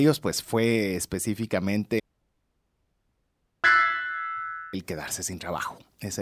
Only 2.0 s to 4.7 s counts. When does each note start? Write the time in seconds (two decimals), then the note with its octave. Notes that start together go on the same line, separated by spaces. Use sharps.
3.64 E6 F#6 G#6 A6 B6 C7